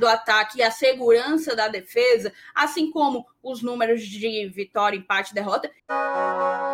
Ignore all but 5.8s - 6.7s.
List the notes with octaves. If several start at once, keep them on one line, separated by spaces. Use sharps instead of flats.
C#4 B4 D#5
F#3 F#4 B4
C#4 F#4 B4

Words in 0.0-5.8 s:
do ataque e a segurança da defesa, assim como os números de vitória, empate, derrota,